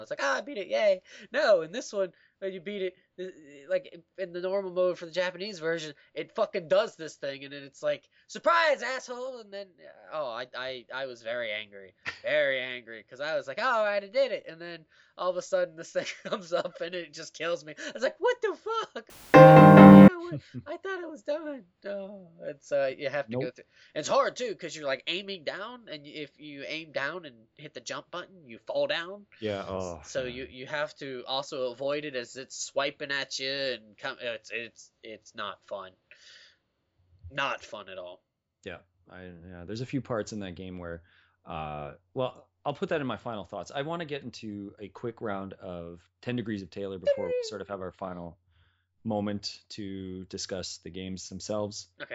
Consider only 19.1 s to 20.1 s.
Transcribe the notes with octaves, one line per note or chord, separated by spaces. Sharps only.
D#3 C5
G2 C5
G2 C5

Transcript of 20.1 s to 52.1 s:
I went, I thought it was done. No, it's uh, you have to go Nope. through. It's hard too because you're like aiming down, and if you aim down and hit the jump button, you fall down. yeah. Oh, So yeah. you you have to also avoid it as it's swiping at you and come. It's it's it's not fun. Not fun at all. Yeah, I, yeah, there's a few parts in that game where, uh, well, I'll put that in my final thoughts. I want to get into a quick round of 10 Degrees of Taylor before we sort of have our final moment to discuss the games themselves Okay.